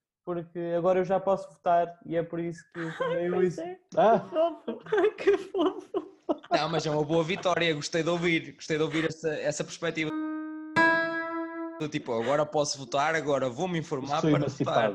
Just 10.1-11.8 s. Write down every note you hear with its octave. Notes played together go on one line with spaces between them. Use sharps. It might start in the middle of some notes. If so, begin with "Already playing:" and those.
Already playing: D#4
E4